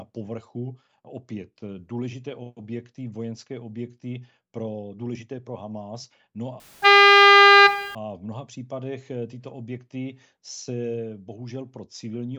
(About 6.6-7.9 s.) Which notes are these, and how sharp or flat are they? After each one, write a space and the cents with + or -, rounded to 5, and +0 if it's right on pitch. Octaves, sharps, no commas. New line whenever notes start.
G4 +45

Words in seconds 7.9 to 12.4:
a v mnoha případech eh, tyto objekty se bohužel pro civilní